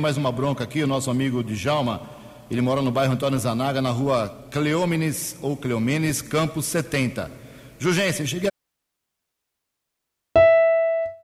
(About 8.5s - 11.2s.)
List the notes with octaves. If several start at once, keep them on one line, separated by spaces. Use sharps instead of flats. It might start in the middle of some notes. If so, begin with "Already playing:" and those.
E5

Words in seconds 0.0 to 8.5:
Mais uma bronca aqui. O nosso amigo Djalma, ele mora no bairro Antônio Zanaga, na rua Cleomenes ou Cleomenes, Campos 70. Jugência, cheguei